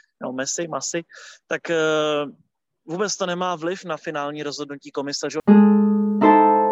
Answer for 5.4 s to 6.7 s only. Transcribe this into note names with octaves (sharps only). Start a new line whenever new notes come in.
G#3 G#4 A4
D#4 E4 A4 C5 A5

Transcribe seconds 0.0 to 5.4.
nebo Messi, Massey, tak uh, vůbec to nemá vliv na finální rozhodnutí komisařů.